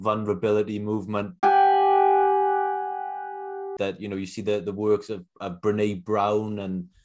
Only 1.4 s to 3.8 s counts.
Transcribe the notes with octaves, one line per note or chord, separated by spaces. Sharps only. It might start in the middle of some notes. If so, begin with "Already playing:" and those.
G4 F#5 G#5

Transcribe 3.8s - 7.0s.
That you know, you see the the works of, of Brene Brown, and